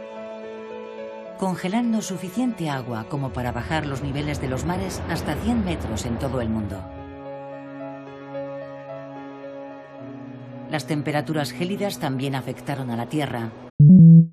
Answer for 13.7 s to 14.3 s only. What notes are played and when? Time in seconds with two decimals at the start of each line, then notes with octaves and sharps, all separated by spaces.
13.80 D3
13.89 F#3
13.99 E3